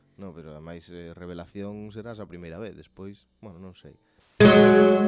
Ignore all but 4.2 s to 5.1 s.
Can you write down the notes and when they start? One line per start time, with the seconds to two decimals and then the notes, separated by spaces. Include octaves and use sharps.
4.40 F#3 G#3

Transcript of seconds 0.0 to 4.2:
No, pero ademais eh, revelación serás a primeira vez, despois, bueno, non sei,